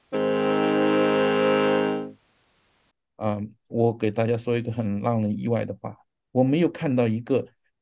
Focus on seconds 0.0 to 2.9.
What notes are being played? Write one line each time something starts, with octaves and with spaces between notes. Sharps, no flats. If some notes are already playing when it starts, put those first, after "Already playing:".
G#2 D#3 C4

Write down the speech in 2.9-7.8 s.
啊、我给大家说一个很让人意外的话，我没有看到一个，